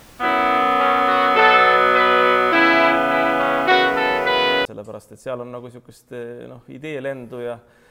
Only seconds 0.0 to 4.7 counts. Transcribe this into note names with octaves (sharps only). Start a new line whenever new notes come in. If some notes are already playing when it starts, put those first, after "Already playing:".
F#2 F#3 B3 E4
C#4
F#4
B2 F#3 B3 A4
B4
C#3 E3 B3 E4
E4
C#4
F#2 C#3 E3 B3 F#4
A4
B4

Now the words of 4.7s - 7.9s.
sellepärast et seal on nagu niisugust noh, ideelendu ja